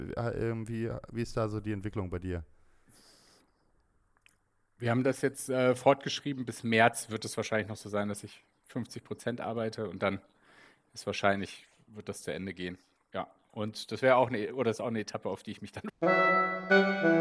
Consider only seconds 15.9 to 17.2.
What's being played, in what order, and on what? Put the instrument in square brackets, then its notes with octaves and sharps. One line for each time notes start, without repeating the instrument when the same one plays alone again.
[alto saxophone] E3
[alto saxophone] F#3 [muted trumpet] E5
[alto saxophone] G3 [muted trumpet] F#5
[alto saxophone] E3